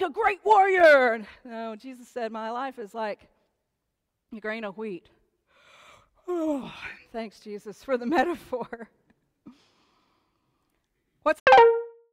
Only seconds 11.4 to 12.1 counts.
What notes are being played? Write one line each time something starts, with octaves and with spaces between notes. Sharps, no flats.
C5
G5
A#4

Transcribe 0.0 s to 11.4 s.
a great warrior. No, Jesus said, my life is like a grain of wheat. Oh, thanks, Jesus, for the metaphor. What's